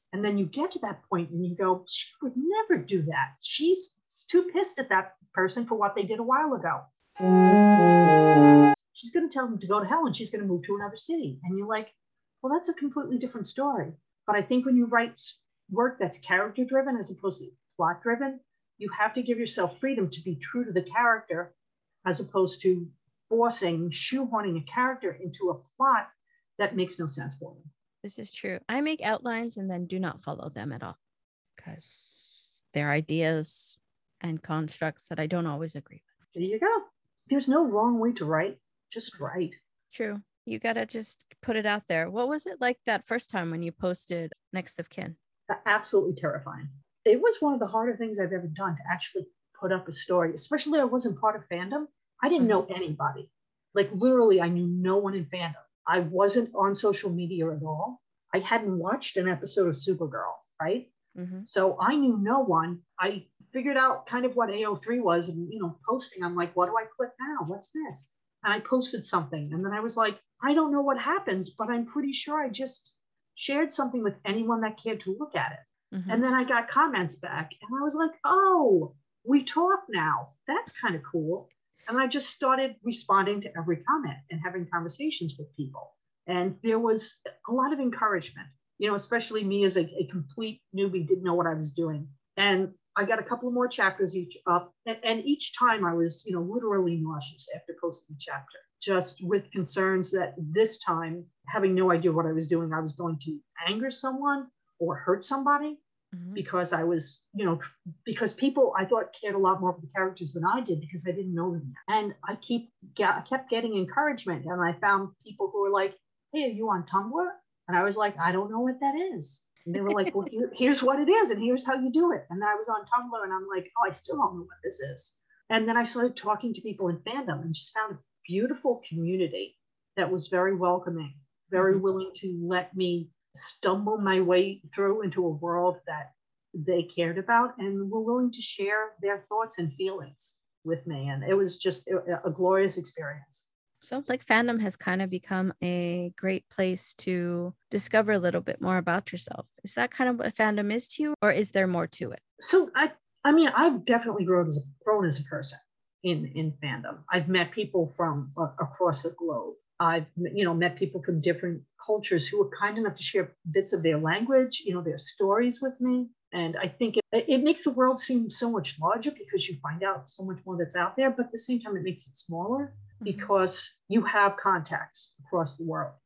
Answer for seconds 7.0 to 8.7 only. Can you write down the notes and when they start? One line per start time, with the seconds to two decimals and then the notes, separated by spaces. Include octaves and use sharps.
7.21 F#3 G#4
7.50 G#3
7.77 F3
8.05 D#3
8.33 D3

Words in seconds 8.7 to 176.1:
She's going to tell them to go to hell and she's going to move to another city. And you're like, well, that's a completely different story. But I think when you write work that's character driven as opposed to plot driven, you have to give yourself freedom to be true to the character as opposed to forcing, shoehorning a character into a plot that makes no sense for them. This is true. I make outlines and then do not follow them at all because they're ideas and constructs that I don't always agree with. There you go. There's no wrong way to write, just write. True. You got to just put it out there. What was it like that first time when you posted Next of Kin? absolutely terrifying. It was one of the harder things I've ever done to actually put up a story, especially I wasn't part of fandom. I didn't know anybody. Like literally, I knew no one in fandom. I wasn't on social media at all. I hadn't watched an episode of Supergirl, right? Mm-hmm. So I knew no one. I figured out kind of what AO3 was and, you know, posting. I'm like, what do I click now? What's this? And I posted something. And then I was like, I don't know what happens, but I'm pretty sure I just shared something with anyone that cared to look at it. Mm-hmm. And then I got comments back and I was like, oh, we talk now. That's kind of cool. And I just started responding to every comment and having conversations with people. And there was a lot of encouragement, you know, especially me as a, a complete newbie, didn't know what I was doing. And I got a couple more chapters each up. And, and each time I was, you know, literally nauseous after posting the chapter, just with concerns that this time, having no idea what I was doing, I was going to anger someone or hurt somebody Mhm. because I was, you know, because people I thought cared a lot more for the characters than I did because I didn't know them. yet. And I keep I kept getting encouragement, and I found people who were like, "Hey, are you on Tumblr?" And I was like, "I don't know what that is." And they were like, "Well, here, here's what it is, and here's how you do it." And then I was on Tumblr, and I'm like, "Oh, I still don't know what this is." And then I started talking to people in fandom, and just found a beautiful community that was very welcoming, very Mhm. willing to let me stumble my way through into a world that they cared about and were willing to share their thoughts and feelings with me. And it was just a, a glorious experience. Sounds like fandom has kind of become a great place to discover a little bit more about yourself. Is that kind of what fandom is to you, or is there more to it? So I, I mean, I've definitely grown as a, grown as a person in in fandom. I've met people from uh, across the globe. I've you know met people from different cultures who were kind enough to share bits of their language, you know, their stories with me. And I think it, it makes the world seem so much larger because you find out so much more that's out there. But at the same time, it makes it smaller mm-hmm. because you have contacts across the world.